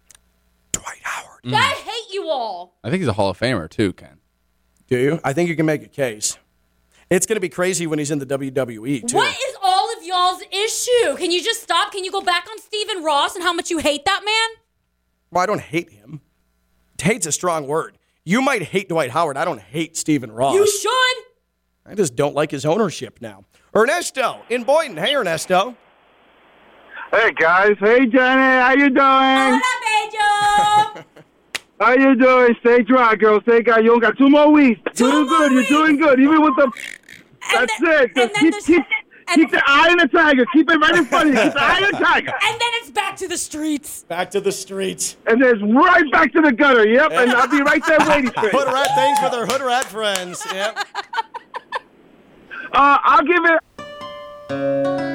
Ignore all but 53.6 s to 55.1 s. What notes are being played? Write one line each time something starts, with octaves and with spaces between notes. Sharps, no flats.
D5
C6
C#3
F#4
E4